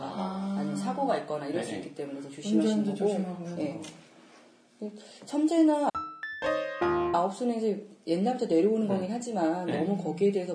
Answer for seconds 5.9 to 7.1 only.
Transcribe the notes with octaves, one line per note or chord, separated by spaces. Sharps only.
E6
A6
C5 C#5 D#5
G#1 D#2 F4 D#6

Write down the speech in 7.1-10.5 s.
아홉수는 이제 옛날부터 내려오는 거긴 하지만 네. 너무 거기에 대해서